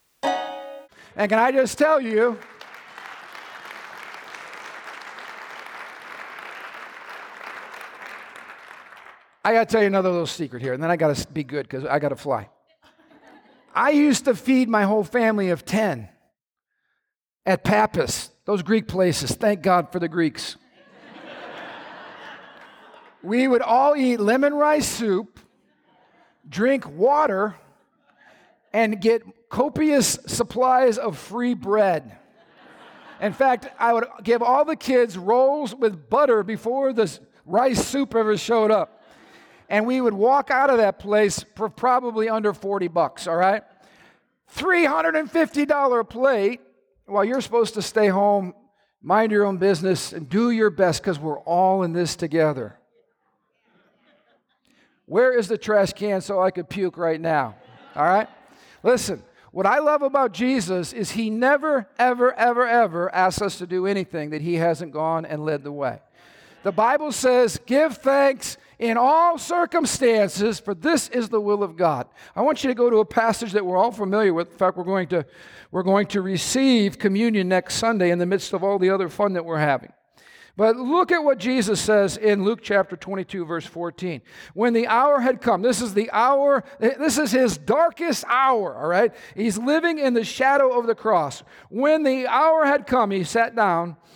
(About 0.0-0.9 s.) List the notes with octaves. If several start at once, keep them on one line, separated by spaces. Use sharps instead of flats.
C#4 D#4 D#5 F#5